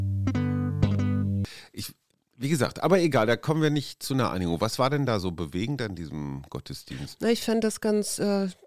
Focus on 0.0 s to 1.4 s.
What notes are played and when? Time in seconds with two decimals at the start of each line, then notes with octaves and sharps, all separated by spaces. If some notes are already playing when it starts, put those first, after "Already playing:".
Already playing: G2
0.27 C4
0.35 D3 B3
0.82 G2 B3
0.91 G#3
0.99 B3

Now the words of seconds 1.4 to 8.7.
Ich, wie gesagt, aber egal, da kommen wir nicht zu einer Einigung. Was war denn da so bewegend an diesem Gottesdienst? Na, ich fand das ganz, äh,